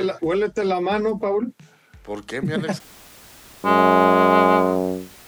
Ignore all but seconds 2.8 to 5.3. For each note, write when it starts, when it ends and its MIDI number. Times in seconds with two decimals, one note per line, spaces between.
3.65 5.04 42
3.65 4.78 56